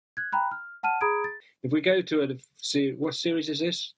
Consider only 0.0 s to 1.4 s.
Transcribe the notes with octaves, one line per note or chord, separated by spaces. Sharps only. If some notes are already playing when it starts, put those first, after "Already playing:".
F#6 G#6
G5 A#5 B5 F#6
F6
F#5 A5 F6 D#7
G#4 A#5 B5 D#6 G#6 D7
A6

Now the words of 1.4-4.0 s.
If we go to a what series is this?